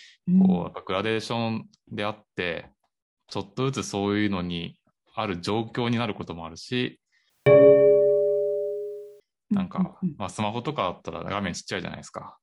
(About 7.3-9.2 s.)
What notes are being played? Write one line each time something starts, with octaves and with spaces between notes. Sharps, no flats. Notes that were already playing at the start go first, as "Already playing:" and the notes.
C#3 G#4 D5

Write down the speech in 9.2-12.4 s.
なんかまあスマホとかだったら画面ちっちゃいじゃないですか。